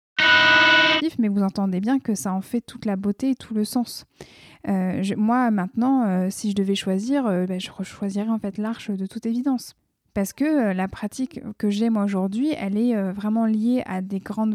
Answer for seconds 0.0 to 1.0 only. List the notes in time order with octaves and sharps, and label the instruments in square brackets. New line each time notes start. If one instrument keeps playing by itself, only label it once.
[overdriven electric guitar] D#4 E4 [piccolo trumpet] F#6